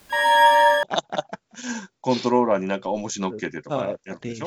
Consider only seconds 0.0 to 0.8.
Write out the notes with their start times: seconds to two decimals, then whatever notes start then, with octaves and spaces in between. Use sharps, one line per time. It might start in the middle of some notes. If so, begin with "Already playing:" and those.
0.12 D5 A#5 G#6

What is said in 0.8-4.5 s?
コントローラーになんか重し乗っけてとかはいやるでしょ？